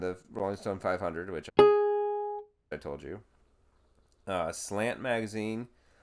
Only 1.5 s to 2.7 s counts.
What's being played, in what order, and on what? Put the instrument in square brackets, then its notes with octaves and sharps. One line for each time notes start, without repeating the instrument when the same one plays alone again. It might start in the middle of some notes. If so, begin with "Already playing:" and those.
[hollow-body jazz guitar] G#4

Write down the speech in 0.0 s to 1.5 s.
the Rolling Stone 500, which